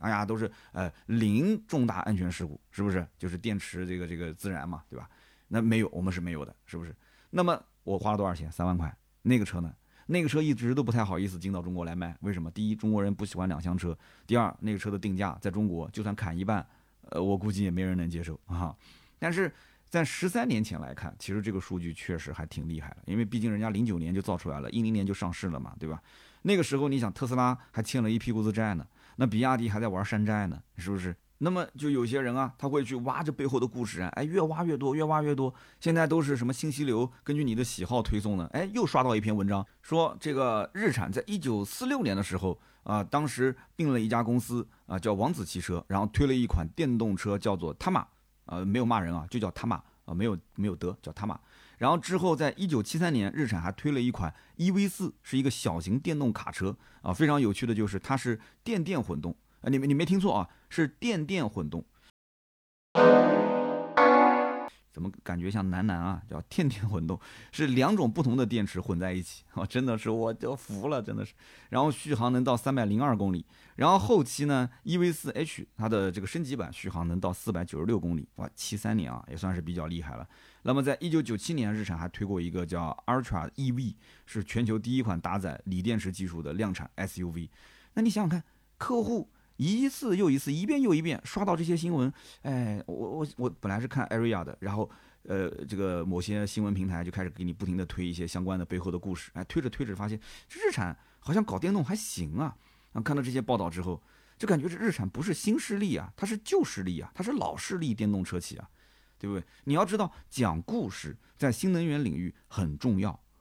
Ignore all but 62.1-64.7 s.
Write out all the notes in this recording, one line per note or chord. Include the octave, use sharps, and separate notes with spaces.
E3 F3 G#3 B3 D4 D#4
B3 C#4 D4 F4 C#5